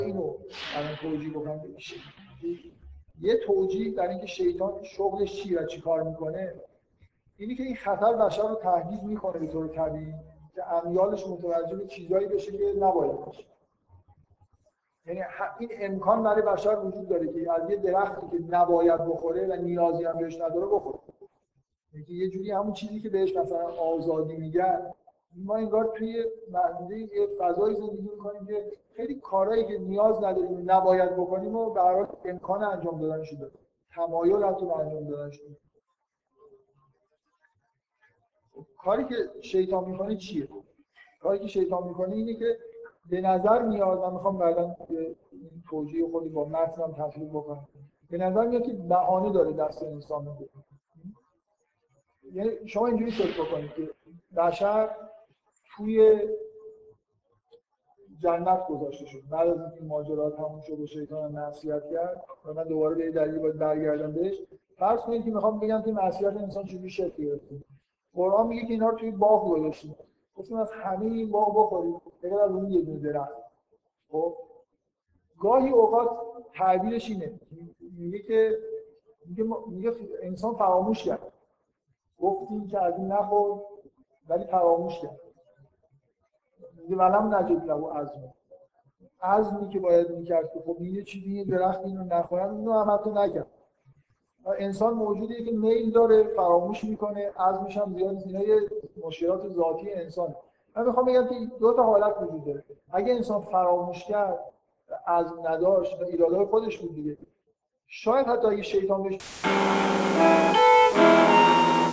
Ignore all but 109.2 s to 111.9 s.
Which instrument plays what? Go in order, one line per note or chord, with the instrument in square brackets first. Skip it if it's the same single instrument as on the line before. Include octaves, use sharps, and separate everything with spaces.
[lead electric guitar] F2 G3
[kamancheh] E4 G#5
[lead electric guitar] A4 [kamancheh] B4
[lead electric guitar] E2 F3 [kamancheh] G#3 E4
[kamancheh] A#5